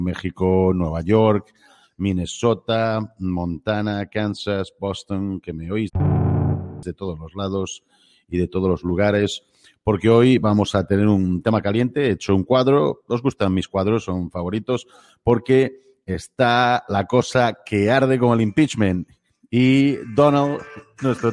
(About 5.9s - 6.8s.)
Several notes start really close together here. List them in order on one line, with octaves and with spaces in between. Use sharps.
F#2 D3 F#3 A#2